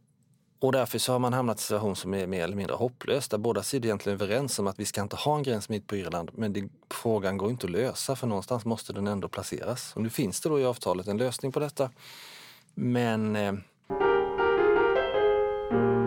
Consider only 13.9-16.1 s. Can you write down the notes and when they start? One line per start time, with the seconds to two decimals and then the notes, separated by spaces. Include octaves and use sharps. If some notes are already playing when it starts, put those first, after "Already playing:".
Already playing: C#3 G3
14.00 G4 A#4
14.38 G4 A#4
14.57 F4 G#4
14.76 G4 A#4
14.95 C5 E5
15.14 G#4 C5
15.71 A#2 G3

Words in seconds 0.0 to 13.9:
Och därför så har man hamnat i en situation som är mer eller mindre hopplös där båda sidor egentligen är överens om att vi ska inte ha en gräns mitt på Irland men det, frågan går inte att lösa för någonstans måste den ändå placeras. Och nu finns det då i avtalet en lösning på detta men eh,